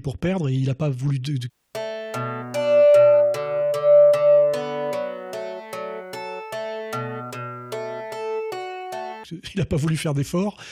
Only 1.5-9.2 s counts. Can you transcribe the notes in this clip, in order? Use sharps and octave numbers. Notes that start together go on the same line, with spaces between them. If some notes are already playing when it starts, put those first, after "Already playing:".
A3
B2
D4
B2
D3
D3
D3
B3
F#3
A3
F#3
A4
A3
B2
B2
A3
A4
F#4
A3